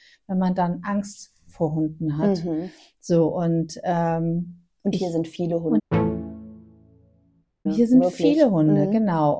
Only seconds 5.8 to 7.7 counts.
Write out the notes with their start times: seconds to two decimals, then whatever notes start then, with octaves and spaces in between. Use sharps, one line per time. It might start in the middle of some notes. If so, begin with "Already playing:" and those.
5.91 E2 A2 E3 F3 A3 C#4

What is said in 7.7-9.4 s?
und hier sind wirklich. viele Hunde, Mhm. genau.